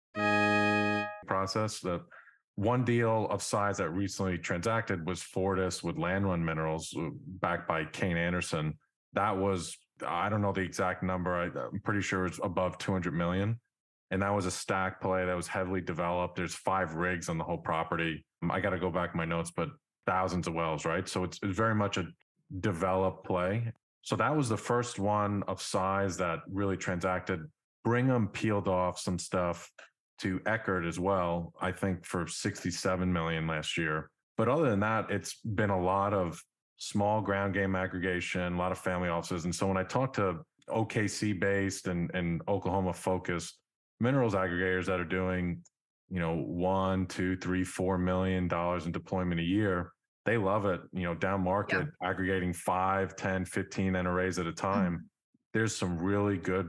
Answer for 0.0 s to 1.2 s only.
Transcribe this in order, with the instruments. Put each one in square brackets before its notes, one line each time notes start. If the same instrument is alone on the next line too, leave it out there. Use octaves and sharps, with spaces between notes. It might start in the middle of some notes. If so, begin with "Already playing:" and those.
[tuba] G#2 [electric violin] D#5 G#5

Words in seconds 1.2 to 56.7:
process. The one deal of size that recently transacted was Fortis with Landrun Minerals, uh, backed by Kayne Anderson that was I don't know the exact number. I, am pretty sure it's above 200 million. And that was a stack play that was heavily developed. There's five rigs on the whole property. I got to go back my notes, but thousands of wells, right? So it's, it's very much a developed play. So that was the first one of size that really transacted. Brigham peeled off some stuff to Eckerd as well, I think for 67 million last year. But other than that, it's been a lot of small ground game aggregation, a lot of family offices. And so when I talk to OKC based and, and Oklahoma focused minerals aggregators that are doing, you know, one, two, three, four million dollars in deployment a year, they love it. You know, down market, yeah. aggregating five, 10, 15 NRAs at a time. Mm-hmm. There's some really good